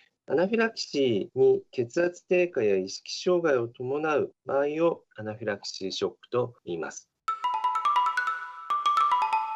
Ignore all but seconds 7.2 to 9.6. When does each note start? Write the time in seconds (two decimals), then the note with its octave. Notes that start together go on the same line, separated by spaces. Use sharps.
7.28 E6
7.44 B5
7.54 A5
7.64 B5
7.75 E6
7.85 D6
7.96 B5
8.06 E6
8.17 F#6
8.27 E6
8.70 D6
8.86 D6
8.97 E6
9.01 D6
9.12 B5
9.22 A5
9.33 A5